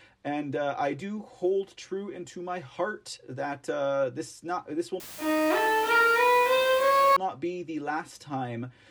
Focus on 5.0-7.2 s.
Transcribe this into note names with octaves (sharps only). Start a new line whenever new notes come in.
D#4
A4
A#4
B4
C5
C#5